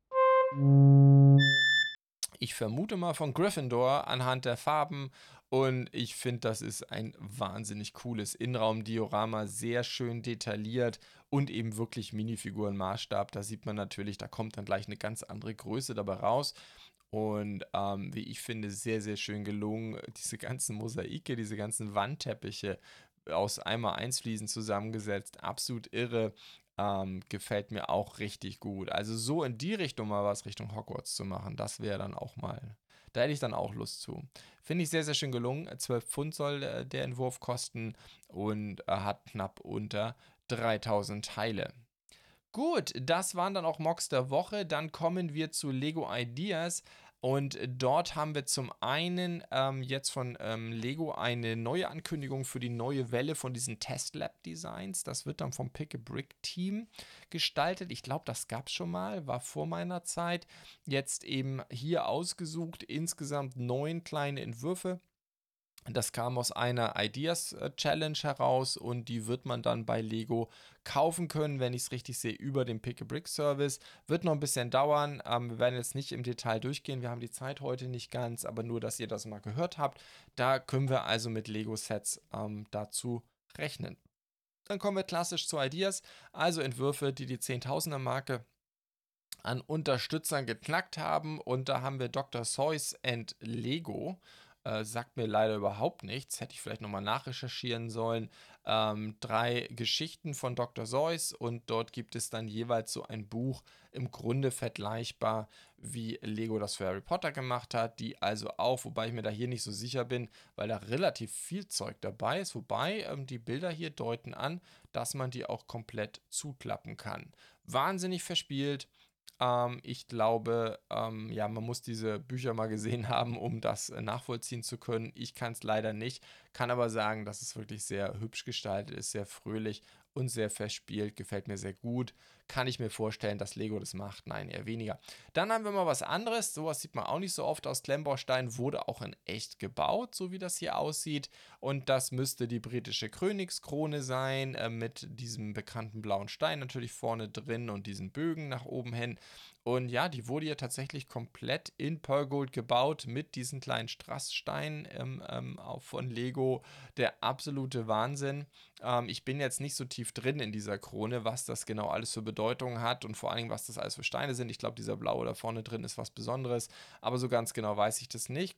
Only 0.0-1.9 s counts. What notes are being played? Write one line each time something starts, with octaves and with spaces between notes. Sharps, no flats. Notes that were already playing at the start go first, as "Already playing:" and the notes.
C5
C#3
A6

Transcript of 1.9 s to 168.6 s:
Ich vermute mal von Gryffindor anhand der Farben und ich finde, das ist ein wahnsinnig cooles Innenraumdiorama, sehr schön detailliert und eben wirklich Minifiguren-Maßstab. Da sieht man natürlich, da kommt dann gleich eine ganz andere Größe dabei raus. Und ähm, wie ich finde, sehr, sehr schön gelungen. Diese ganzen Mosaike, diese ganzen Wandteppiche aus einmal eins Fliesen zusammengesetzt. Absolut irre. Ähm, gefällt mir auch richtig gut. Also so in die Richtung mal was Richtung Hogwarts zu machen, das wäre dann auch mal, da hätte ich dann auch Lust zu. Finde ich sehr, sehr schön gelungen. 12 Pfund soll äh, der Entwurf kosten und äh, hat knapp unter 3000 Teile. Gut, das waren dann auch Mocks der Woche. Dann kommen wir zu Lego Ideas. Und dort haben wir zum einen ähm, jetzt von ähm, Lego eine neue Ankündigung für die neue Welle von diesen Test Lab Designs. Das wird dann vom Pick a Brick Team gestaltet. Ich glaube, das gab es schon mal, war vor meiner Zeit. Jetzt eben hier ausgesucht, insgesamt neun kleine Entwürfe. Das kam aus einer Ideas äh, Challenge heraus und die wird man dann bei Lego kaufen können, wenn ich es richtig sehe, über den Pick-a-Brick-Service. Wird noch ein bisschen dauern. Ähm, wir werden jetzt nicht im Detail durchgehen. Wir haben die Zeit heute nicht ganz, aber nur, dass ihr das mal gehört habt. Da können wir also mit Lego-Sets ähm, dazu rechnen. Dann kommen wir klassisch zu Ideas, also Entwürfe, die die Zehntausender Marke an Unterstützern geknackt haben. Und da haben wir Dr. Seuss and Lego. Äh, sagt mir leider überhaupt nichts. Hätte ich vielleicht nochmal nachrecherchieren sollen. Ähm, drei Geschichten von Dr. Seuss und dort gibt es dann jeweils so ein Buch, im Grunde vergleichbar, wie Lego das für Harry Potter gemacht hat. Die also auch, wobei ich mir da hier nicht so sicher bin, weil da relativ viel Zeug dabei ist. Wobei ähm, die Bilder hier deuten an, dass man die auch komplett zuklappen kann. Wahnsinnig verspielt. Ähm, ich glaube, ähm, ja, man muss diese Bücher mal gesehen haben, um das äh, nachvollziehen zu können. Ich kann es leider nicht, kann aber sagen, dass es wirklich sehr hübsch gestaltet ist, sehr fröhlich und sehr verspielt, gefällt mir sehr gut. Kann ich mir vorstellen, dass Lego das macht? Nein, eher weniger. Dann haben wir mal was anderes. Sowas sieht man auch nicht so oft aus Klemmbaustein. Wurde auch in echt gebaut, so wie das hier aussieht. Und das müsste die britische Königskrone sein, äh, mit diesem bekannten blauen Stein natürlich vorne drin und diesen Bögen nach oben hin. Und ja, die wurde ja tatsächlich komplett in Pearl Gold gebaut mit diesen kleinen Strasssteinen ähm, ähm, von Lego. Der absolute Wahnsinn. Ähm, ich bin jetzt nicht so tief drin in dieser Krone, was das genau alles für Bedeutung hat und vor allen Dingen, was das alles für Steine sind. Ich glaube, dieser blaue da vorne drin ist was Besonderes, aber so ganz genau weiß ich das nicht.